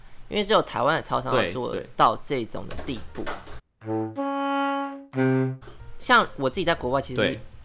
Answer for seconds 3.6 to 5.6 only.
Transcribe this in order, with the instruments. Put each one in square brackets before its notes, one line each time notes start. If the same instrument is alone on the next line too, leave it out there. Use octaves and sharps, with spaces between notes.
[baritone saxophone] A2
C#4
C3